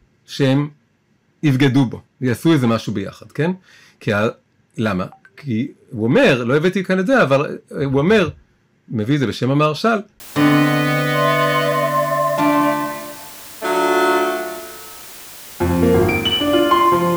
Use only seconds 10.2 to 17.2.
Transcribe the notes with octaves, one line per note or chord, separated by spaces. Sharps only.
D3 B3 C4 B4 D#5
D5 E5 C6
A3 D4 F4 A5
F#3 A3 D4 F4
F2
A#3
G#1
D7
F#7
D4
F4
C6
F3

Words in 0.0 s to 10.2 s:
שהם יבגדו בו, יעשו איזה משהו ביחד, כן? כי ה... למה? כי הוא אומר, לא הבאתי כאן את זה, אבל הוא אומר, מביא את זה בשם המהרש"ל,